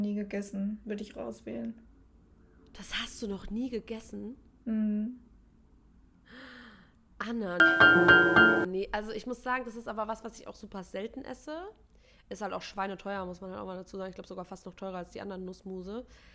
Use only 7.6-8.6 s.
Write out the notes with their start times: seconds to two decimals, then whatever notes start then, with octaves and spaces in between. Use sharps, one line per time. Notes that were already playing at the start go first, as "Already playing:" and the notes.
Already playing: E4 F6 G6
7.80 F6 G6
7.95 F3
8.08 F6 G6
8.36 A3 F6 G6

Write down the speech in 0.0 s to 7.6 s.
nie gegessen. Würde ich rauswählen. Das hast du noch nie gegessen? Mhm. Anna,